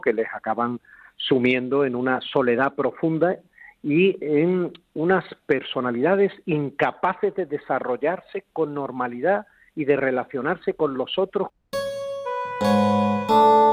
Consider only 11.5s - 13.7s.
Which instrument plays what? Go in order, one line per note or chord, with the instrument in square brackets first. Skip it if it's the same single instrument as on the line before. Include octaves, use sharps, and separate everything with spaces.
[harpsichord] C#5
[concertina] B4
[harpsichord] G#2 C#5
[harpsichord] A3 [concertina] D4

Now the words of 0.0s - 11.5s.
Que les acaban sumiendo en una soledad profunda y en unas personalidades incapaces de desarrollarse con normalidad y de relacionarse con los otros